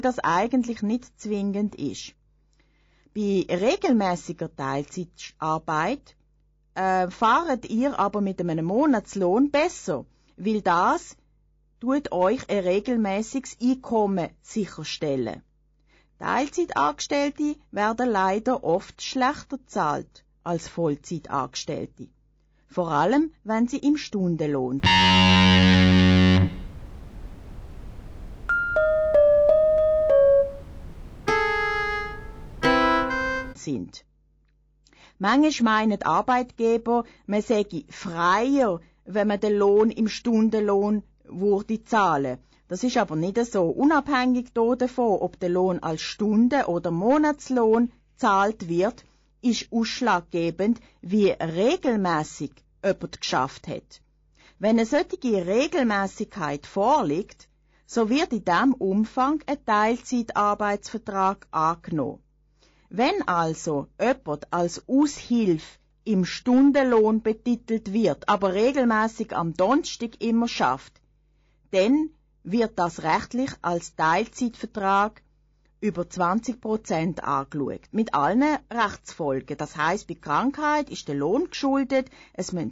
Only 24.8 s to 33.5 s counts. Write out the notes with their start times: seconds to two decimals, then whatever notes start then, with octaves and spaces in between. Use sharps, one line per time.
24.84 F#2 A#5
28.49 F6
28.76 D#5
29.14 D5
29.49 D#5
29.78 D#5
30.10 C#5
31.28 G#4 A4
32.63 C4 E4 B4
33.10 C5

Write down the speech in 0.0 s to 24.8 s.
das eigentlich nicht zwingend ist. Bei regelmäßiger Teilzeitarbeit äh, fahret ihr aber mit einem Monatslohn besser, weil das tut euch ein regelmäßiges Einkommen sicherstellen. Teilzeitangestellte werden leider oft schlechter zahlt als Vollzeitangestellte. Vor allem, wenn sie im Stundenlohn